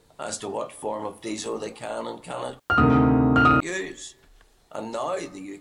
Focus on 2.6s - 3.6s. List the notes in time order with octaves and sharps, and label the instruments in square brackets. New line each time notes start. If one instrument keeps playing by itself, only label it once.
[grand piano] F6
D2 C3 D#3 D#6
F6
D#6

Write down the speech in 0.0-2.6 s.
as to what form of diesel they can and cannot